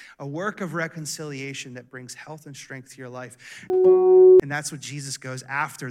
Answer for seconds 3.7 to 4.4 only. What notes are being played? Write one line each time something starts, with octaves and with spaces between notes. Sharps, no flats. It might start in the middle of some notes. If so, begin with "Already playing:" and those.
Already playing: F#4
F#3